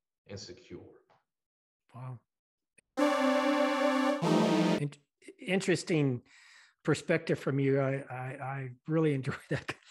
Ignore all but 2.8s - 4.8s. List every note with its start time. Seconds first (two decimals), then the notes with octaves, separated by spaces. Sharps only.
2.97 C4 D4 C#5 D5
4.22 E3 F3 G3 A3 D#4